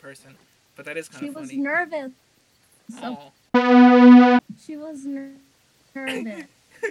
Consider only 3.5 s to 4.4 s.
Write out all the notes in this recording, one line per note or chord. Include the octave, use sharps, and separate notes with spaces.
B3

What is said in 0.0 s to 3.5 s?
person. But that is kind of She of was nervous. So Aw,